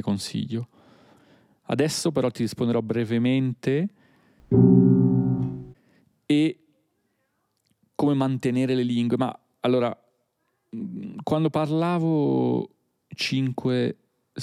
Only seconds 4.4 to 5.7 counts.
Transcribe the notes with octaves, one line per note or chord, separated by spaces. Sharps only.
B1 C3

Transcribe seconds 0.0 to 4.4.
consiglio. Adesso però ti risponderò brevemente